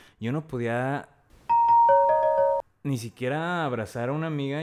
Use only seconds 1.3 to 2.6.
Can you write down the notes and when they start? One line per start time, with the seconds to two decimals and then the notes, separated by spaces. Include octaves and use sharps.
1.49 A#5
1.69 A#5
1.89 C#5
2.09 D#5
2.23 D#5
2.38 C#5